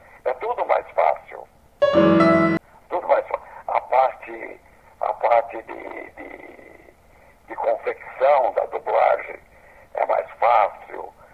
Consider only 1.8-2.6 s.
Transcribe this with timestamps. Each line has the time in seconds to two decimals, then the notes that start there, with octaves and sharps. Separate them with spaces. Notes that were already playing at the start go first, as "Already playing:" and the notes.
1.82 C#5
1.93 F#2 E3 G#3 D5
2.20 E5